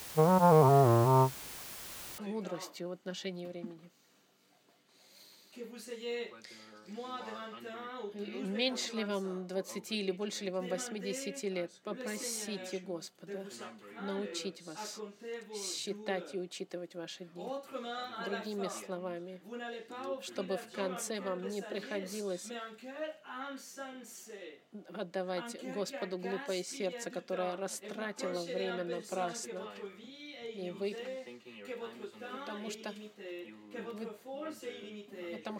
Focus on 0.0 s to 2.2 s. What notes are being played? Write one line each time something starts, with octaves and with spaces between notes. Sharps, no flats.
D#3
F#3
F3
D#3
C3
C#3
A#2
C3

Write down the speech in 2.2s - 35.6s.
мудростью в отношении времени меньше ли вам 20 или больше ли вам 80 лет, попросите Господа научить вас считать и учитывать ваши дни. Другими словами, чтобы в конце вам не приходилось отдавать Господу глупое сердце, которое растратило время напрасно и вы, потому что вы, потому